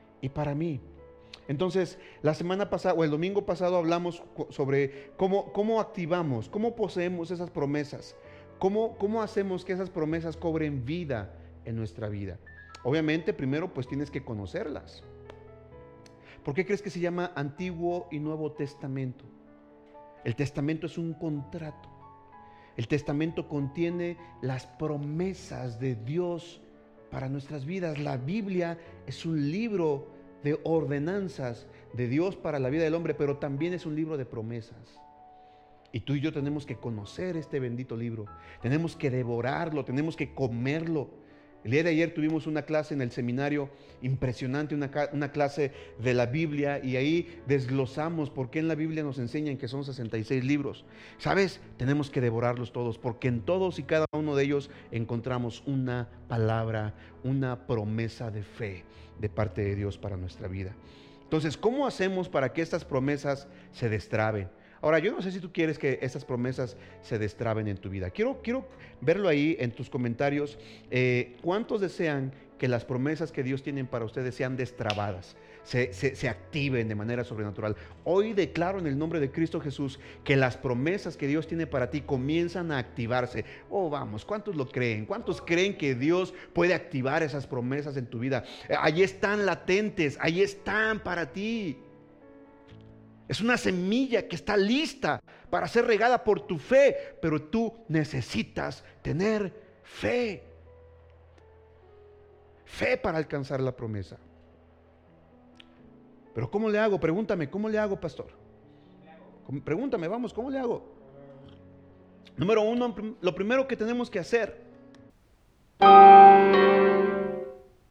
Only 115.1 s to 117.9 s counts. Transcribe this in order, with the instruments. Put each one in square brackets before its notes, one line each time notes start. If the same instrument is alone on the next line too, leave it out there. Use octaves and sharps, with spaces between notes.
[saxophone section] D2 G3 G4 [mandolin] G5 D#6
[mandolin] F#4 C5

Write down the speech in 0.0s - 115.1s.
y para mí. Entonces, la semana pasada o el domingo pasado hablamos sobre cómo, cómo activamos, cómo poseemos esas promesas, cómo, cómo hacemos que esas promesas cobren vida en nuestra vida. Obviamente, primero pues tienes que conocerlas. ¿Por qué crees que se llama Antiguo y Nuevo Testamento? El testamento es un contrato. El testamento contiene las promesas de Dios para nuestras vidas. La Biblia es un libro de ordenanzas de Dios para la vida del hombre, pero también es un libro de promesas. Y tú y yo tenemos que conocer este bendito libro. Tenemos que devorarlo, tenemos que comerlo. El día de ayer tuvimos una clase en el seminario impresionante, una, clase de la Biblia, y ahí desglosamos por qué en la Biblia nos enseñan que son 66 libros. ¿Sabes? Tenemos que devorarlos todos, porque en todos y cada uno de ellos encontramos una palabra, una promesa de fe de parte de Dios para nuestra vida. Entonces, ¿cómo hacemos para que estas promesas se destraben? Ahora, yo no sé si tú quieres que esas promesas se destraben en tu vida. Quiero, quiero verlo ahí en tus comentarios. Eh, ¿Cuántos desean que las promesas que Dios tiene para ustedes sean destrabadas? Se, se, activen de manera sobrenatural. Hoy declaro en el nombre de Cristo Jesús que las promesas que Dios tiene para ti comienzan a activarse. Oh, vamos, ¿cuántos lo creen? ¿Cuántos creen que Dios puede activar esas promesas en tu vida? Eh, allí están latentes, ahí están para ti. Es una semilla que está lista para ser regada por tu fe, pero tú necesitas tener fe. Fe para alcanzar la promesa. Pero ¿cómo le hago? Pregúntame, ¿cómo le hago, pastor? Pregúntame, vamos, ¿cómo le hago? Número uno, lo primero que tenemos que hacer